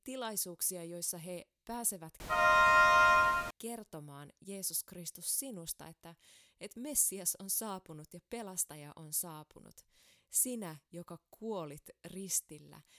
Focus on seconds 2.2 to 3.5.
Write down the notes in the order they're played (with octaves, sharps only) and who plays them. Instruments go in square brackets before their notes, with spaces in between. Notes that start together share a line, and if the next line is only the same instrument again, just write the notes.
[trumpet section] A#4 D#5 F5 [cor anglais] C5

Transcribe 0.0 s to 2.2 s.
tilaisuuksia, joissa he pääsevät